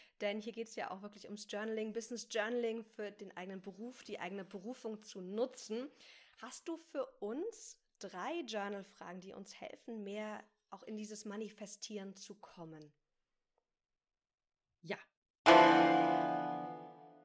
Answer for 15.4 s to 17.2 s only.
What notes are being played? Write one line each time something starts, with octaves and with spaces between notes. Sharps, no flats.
D3 E3 F3 B3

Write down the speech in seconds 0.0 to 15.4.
denn hier geht es ja auch wirklich ums Journaling, Business Journaling für den eigenen Beruf, die eigene Berufung zu nutzen. Hast du für uns drei Journal-Fragen, die uns helfen, mehr auch in dieses Manifestieren zu kommen? Ja.